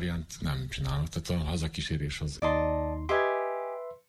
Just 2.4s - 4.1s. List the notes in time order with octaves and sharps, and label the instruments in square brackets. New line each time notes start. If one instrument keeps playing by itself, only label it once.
[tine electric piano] D#2 D#4 C6 [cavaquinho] D5 D#5 A5
[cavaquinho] G4 D#5 G#5 [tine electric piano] B4 E5 C6